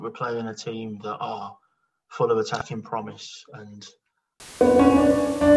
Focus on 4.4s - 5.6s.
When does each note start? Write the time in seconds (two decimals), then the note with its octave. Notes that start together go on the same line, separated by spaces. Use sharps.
4.61 B3
4.79 C#4
4.97 D4
5.41 D4